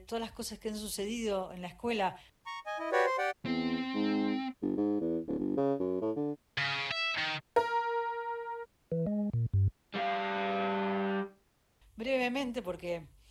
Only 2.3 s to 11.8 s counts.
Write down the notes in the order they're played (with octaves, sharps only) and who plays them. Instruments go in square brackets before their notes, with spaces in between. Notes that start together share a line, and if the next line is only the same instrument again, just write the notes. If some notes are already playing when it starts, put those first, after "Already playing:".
[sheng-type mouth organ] A#5 C#6
D#5 G#5
E4 D#5
F#4 G4 B4 C#5 D5
C5 C6
G4 D5 F#5 G5
[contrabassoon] E2 [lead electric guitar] C4
[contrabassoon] G#2
G1
G#2
E2
D1
G1
C#3
F#2
A2
D3
[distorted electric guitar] C#3
E5
D#3
[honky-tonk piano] A#4
[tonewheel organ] E3
G#3
A#2
G2
[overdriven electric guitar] G3 F5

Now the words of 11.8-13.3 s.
brevemente porque